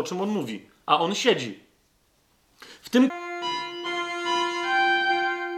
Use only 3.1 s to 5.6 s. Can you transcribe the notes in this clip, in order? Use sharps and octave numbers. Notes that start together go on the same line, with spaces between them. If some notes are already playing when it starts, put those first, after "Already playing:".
Already playing: F4
B5
F4 C6
B5
G5
F4